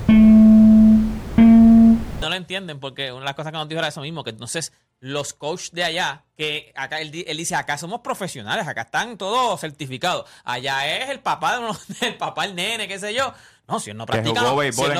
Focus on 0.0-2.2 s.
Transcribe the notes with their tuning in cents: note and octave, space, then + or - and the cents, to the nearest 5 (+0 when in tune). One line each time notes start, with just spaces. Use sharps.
A3 -15
A#3 -45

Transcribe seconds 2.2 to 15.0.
no lo entienden porque una de las cosas que nos dijo era eso mismo, que entonces los coaches de allá, que acá él, di- él dice, acá somos profesionales, acá están todos certificados. Allá es el papá de uno, el papá, el nene, qué sé yo. No, si él no practica. no- si